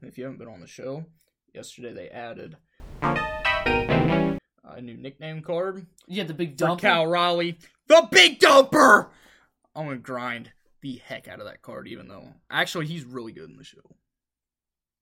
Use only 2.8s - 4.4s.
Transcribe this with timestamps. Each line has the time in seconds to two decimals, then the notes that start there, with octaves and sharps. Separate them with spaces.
3.02 D3 F3 A#3 C#4
3.16 D#5 A5
3.45 D#5 E5 G5 B5 C#6 E6
3.66 G#1 B2 A#4 G5 A#5 D#7
3.88 D2 C3 D#3 E3 B3 C4
4.08 E3 G3 C#4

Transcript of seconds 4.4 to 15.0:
a new nickname card Yeah, the big for dump. Cal Raleigh, the Big Dumper. I'm gonna grind the heck out of that card, even though actually he's really good in the show.